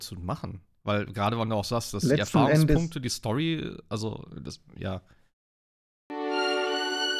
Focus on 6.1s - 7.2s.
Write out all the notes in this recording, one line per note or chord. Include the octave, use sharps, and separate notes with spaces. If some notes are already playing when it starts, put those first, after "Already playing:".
Already playing: D4 F#4 A4
F6
F#6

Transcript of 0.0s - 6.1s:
zu machen? Weil gerade, wenn du auch sagst, dass die Erfahrungspunkte, die Story, also das, ja.